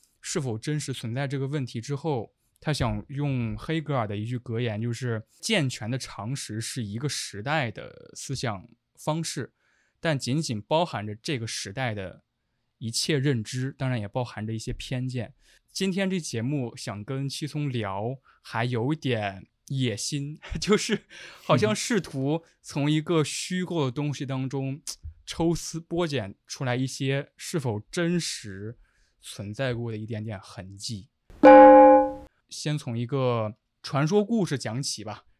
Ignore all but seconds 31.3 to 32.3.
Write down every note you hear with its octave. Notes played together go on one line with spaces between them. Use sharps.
D4 C5 G#5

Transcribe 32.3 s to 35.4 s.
先从一个传说故事讲起吧。